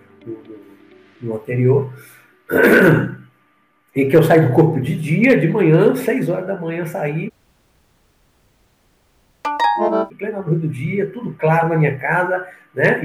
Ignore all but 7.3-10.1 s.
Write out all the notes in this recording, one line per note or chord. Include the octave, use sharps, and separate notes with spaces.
D4
G#5 A#5
G#3 A3 F4
G3 A3 E4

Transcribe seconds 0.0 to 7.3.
no, no, anterior, em que eu saí do corpo de dia, de manhã, seis horas da manhã, saí,